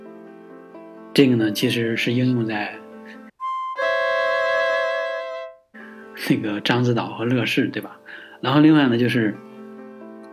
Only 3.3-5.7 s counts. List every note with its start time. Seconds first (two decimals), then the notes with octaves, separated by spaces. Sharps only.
3.41 C6
3.77 C5 C#5 E5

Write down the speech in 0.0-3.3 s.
这个呢，其实是应用在